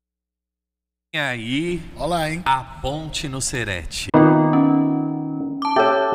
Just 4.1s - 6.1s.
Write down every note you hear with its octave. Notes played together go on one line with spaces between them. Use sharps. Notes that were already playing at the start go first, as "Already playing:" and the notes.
D#3 B3 C4 D#4 F4 B4
C#4
A5 D6
G4 A4 C#5 E5 G5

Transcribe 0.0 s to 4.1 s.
E aí, Olha lá, hein? a ponte no Serete.